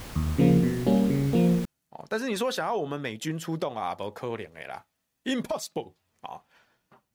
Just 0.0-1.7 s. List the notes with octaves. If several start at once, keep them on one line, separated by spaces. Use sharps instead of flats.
D#2
C#3 F3 A#3
B2
G3 A#3 C#4
C#3
F3 A#3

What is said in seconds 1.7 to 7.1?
哦，但是你说想要我们美军出动啊，不可能的啦，impossible 啊。